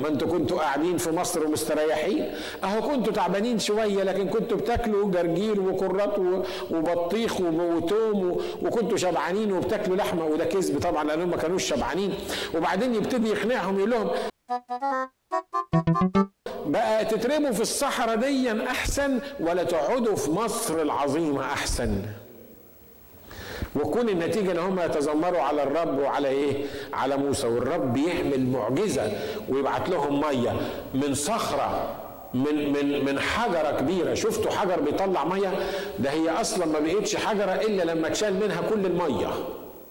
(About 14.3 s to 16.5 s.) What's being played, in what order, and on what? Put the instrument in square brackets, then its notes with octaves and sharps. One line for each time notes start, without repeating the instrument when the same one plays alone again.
[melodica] B3
B3
C#4
C4
E4 F#4
F4 G4
[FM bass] E3 [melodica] E4 F#4
[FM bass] E3
[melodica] F4 G4
[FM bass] F#3
[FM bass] G3 [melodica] G4 A4